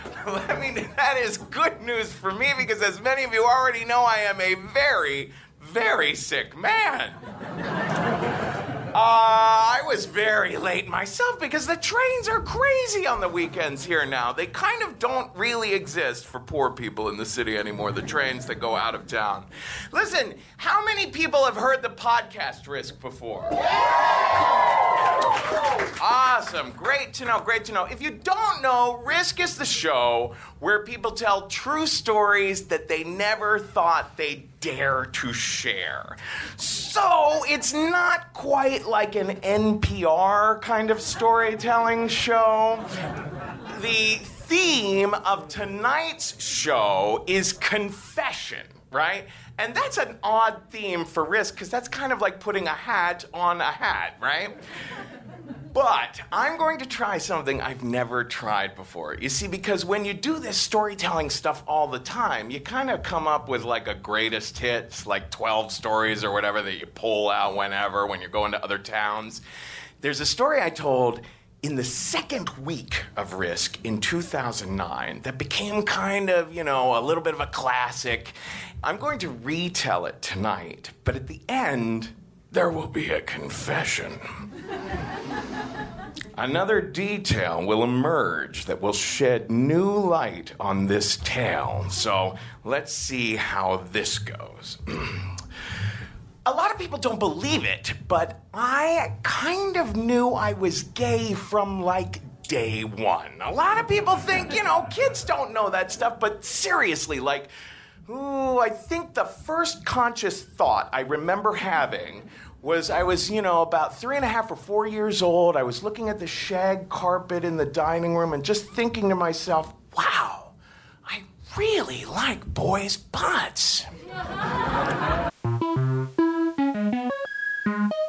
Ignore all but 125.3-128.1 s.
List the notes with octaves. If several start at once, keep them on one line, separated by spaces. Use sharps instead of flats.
A#2
E4
C3
E4
C#4
G#3
B3
C#5
G#6
G#3
D#5